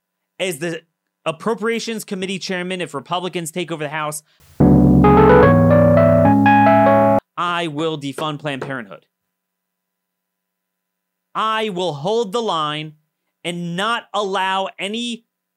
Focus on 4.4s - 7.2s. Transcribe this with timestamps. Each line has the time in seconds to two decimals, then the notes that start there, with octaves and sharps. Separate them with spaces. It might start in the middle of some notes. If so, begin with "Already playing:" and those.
4.60 D2 C#3 F#3 B3 D4
5.04 G#4
5.17 A4
5.29 B4
5.42 G#2 E3 B3 C#5
5.71 D5
5.97 E5
6.25 A2 G#3 C#4 G#5
6.46 G#5
6.66 E5
6.86 C#5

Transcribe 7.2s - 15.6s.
I will defund Planned Parenthood. I will hold the line and not allow any